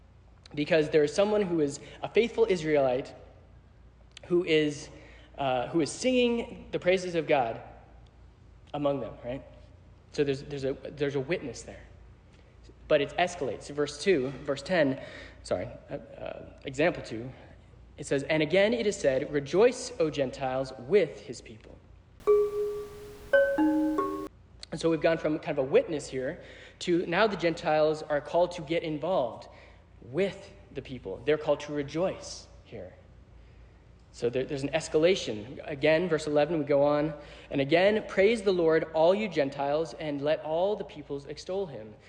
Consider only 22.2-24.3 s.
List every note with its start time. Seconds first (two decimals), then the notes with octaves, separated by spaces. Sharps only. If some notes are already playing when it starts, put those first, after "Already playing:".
22.27 G#4
23.33 C#5
23.58 D#4
23.98 G4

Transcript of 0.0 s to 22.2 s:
Because there is someone who is a faithful Israelite who is uh, who is singing the praises of God among them, right? So there's, there's, a, there's a witness there. But it escalates. Verse 2, verse 10, sorry, uh, uh, example 2, it says, And again it is said, Rejoice, O Gentiles, with his people.